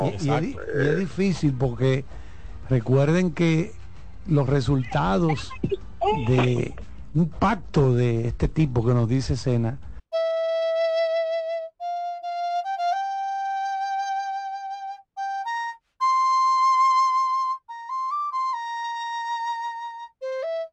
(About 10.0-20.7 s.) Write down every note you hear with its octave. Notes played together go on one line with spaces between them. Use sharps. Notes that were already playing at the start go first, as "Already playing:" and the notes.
E5
F5
F5
G5
F5
G5
G5
A#5
C6
A#5
C6
D6
C6
A#5
C5
E5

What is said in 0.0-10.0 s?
Y, y es, di- y es difícil porque recuerden que los resultados de un pacto de este tipo que nos dice Sena